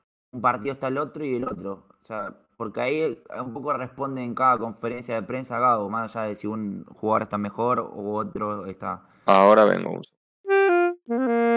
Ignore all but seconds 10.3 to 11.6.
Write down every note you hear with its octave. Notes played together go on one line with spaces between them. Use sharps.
G4
F4
A#3
C4
A#3